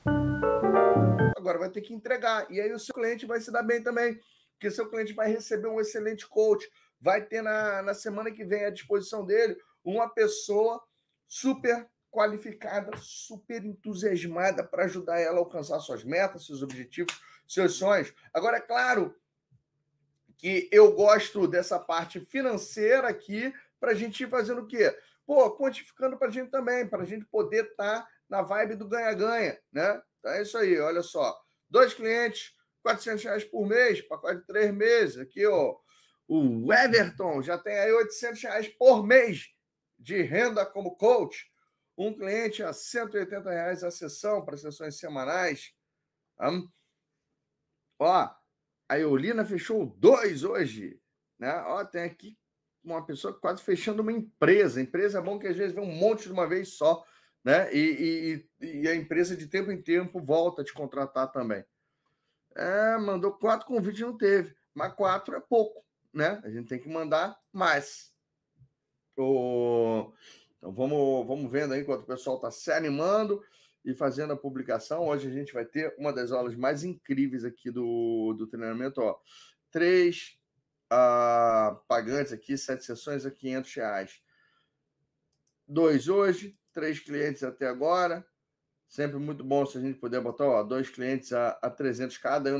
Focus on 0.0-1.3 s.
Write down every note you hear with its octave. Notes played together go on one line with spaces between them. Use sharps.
C2 G2 D4 F#6
A4 B4 C#5 E6
A3 F#4 G4 C#5
G4 A#4 D5 D#5 F5
A2 F#3 C#4 D4
F2 B2 D#3 G3 A4 G6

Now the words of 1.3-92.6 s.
agora vai ter que entregar. E aí o seu cliente vai se dar bem também, porque seu cliente vai receber um excelente coach, vai ter na, na semana que vem à disposição dele uma pessoa super qualificada, super entusiasmada para ajudar ela a alcançar suas metas, seus objetivos, seus sonhos. Agora, é claro que eu gosto dessa parte financeira aqui para a gente ir fazendo o quê? Pô, quantificando para a gente também, para a gente poder estar tá na vibe do ganha-ganha, né? Então é isso aí, olha só. Dois clientes, 400 reais por mês, pacote de três meses. Aqui, ó, o Everton já tem aí 800 reais por mês de renda como coach. Um cliente a 180 reais a sessão para sessões semanais. Um, ó, a Eolina fechou dois hoje. Né? Ó, tem aqui uma pessoa quase fechando uma empresa. Empresa é bom que às vezes vem um monte de uma vez só. Né? E, e, e a empresa de tempo em tempo volta a te contratar também. É, mandou quatro convites não teve, mas quatro é pouco né? A gente tem que mandar mais. O... Então vamos, vamos vendo aí enquanto o pessoal está se animando e fazendo a publicação. Hoje a gente vai ter uma das aulas mais incríveis aqui do, do treinamento. Ó. Três uh, pagantes aqui, sete sessões a 500 reais. Dois hoje, três clientes até agora. Sempre muito bom se a gente puder botar ó, dois clientes a, a 300 cada. Eu